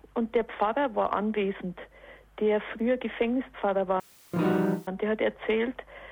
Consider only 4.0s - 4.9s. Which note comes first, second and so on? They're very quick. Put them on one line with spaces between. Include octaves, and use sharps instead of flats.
F3 E3 D#4 G3 F#4